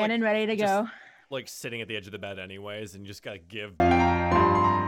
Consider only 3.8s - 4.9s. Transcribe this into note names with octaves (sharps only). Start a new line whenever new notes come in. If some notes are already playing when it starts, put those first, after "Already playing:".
Already playing: F2 F3 F5
G5
A#5
G2 F3 C6
C6
A#5